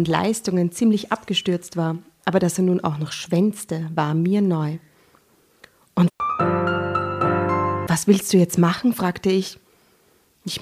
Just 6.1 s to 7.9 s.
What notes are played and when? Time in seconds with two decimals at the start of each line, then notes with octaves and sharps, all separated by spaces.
6.20 D6
6.29 D#6
6.39 G2 D3 F3 E6
6.67 F6
6.95 E6
7.21 G2 D3 F3 E6
7.49 C6